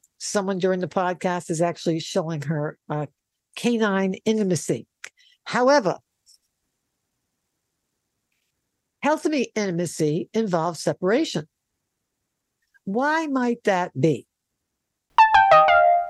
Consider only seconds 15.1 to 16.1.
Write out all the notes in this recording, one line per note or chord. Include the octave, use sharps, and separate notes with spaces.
A5
G5
D#5
F5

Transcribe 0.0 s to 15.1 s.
someone during the podcast is actually showing her uh, canine intimacy. However, healthy intimacy involves separation. Why might that be?